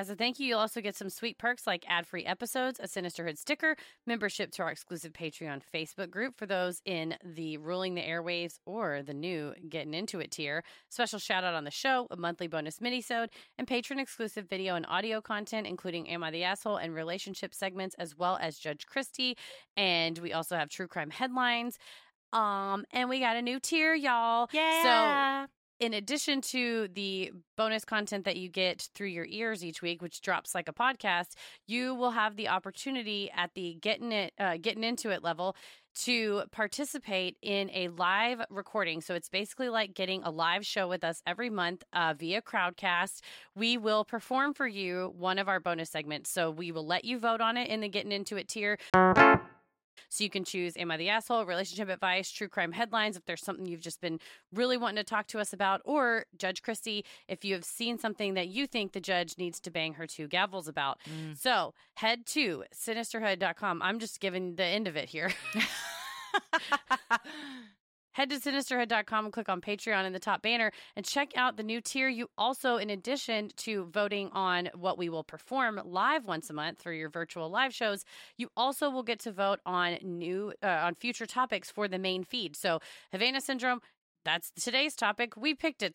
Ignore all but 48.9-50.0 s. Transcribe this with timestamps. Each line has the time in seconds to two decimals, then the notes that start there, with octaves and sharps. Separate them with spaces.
48.94 F#3
49.16 A3 C#4 F4 A4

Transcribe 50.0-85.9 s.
So you can choose Am I the Asshole, relationship advice, true crime headlines, if there's something you've just been really wanting to talk to us about, or Judge Christie, if you have seen something that you think the judge needs to bang her two gavels about. So head to sinisterhood.com. I'm just giving the end of it here. Head to sinisterhood.com and click on Patreon in the top banner and check out the new tier. You also, in addition to voting on what we will perform live once a month through your virtual live shows, you also will get to vote on new uh, on future topics for the main feed. So, Havana syndrome. That's today's topic. We picked it.